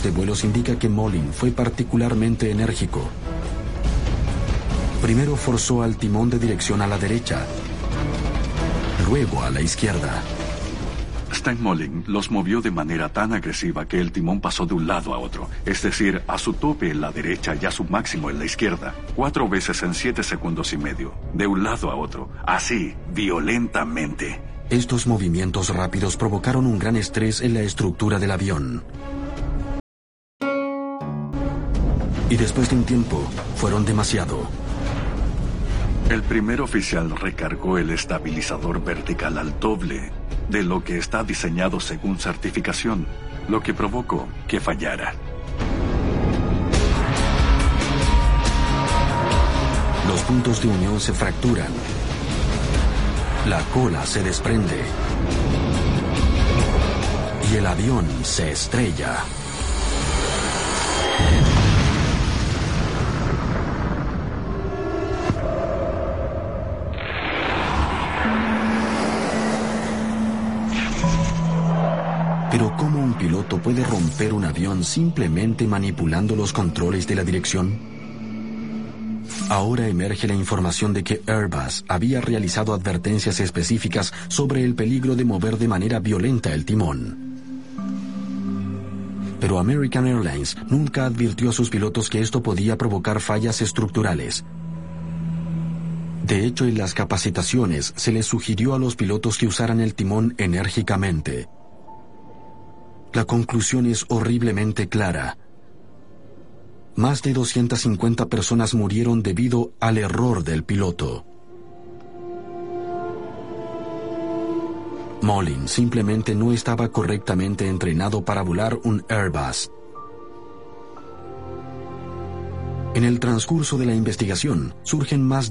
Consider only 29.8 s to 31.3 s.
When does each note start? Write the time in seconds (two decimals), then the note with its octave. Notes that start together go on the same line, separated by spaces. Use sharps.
30.41 C#4
31.01 D2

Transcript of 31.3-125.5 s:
Y después de un tiempo, fueron demasiado. El primer oficial recargó el estabilizador vertical al doble de lo que está diseñado según certificación, lo que provocó que fallara. Los puntos de unión se fracturan. La cola se desprende. Y el avión se estrella. Pero ¿cómo un piloto puede romper un avión simplemente manipulando los controles de la dirección? Ahora emerge la información de que Airbus había realizado advertencias específicas sobre el peligro de mover de manera violenta el timón. Pero American Airlines nunca advirtió a sus pilotos que esto podía provocar fallas estructurales. De hecho, en las capacitaciones se les sugirió a los pilotos que usaran el timón enérgicamente. La conclusión es horriblemente clara. Más de 250 personas murieron debido al error del piloto. Molin simplemente no estaba correctamente entrenado para volar un Airbus. En el transcurso de la investigación surgen más